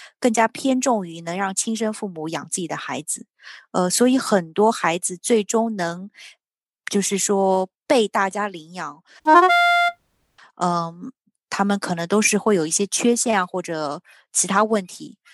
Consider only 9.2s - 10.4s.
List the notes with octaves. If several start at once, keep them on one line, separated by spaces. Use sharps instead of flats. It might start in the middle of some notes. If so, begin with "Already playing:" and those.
D#4
F4
F#4
F5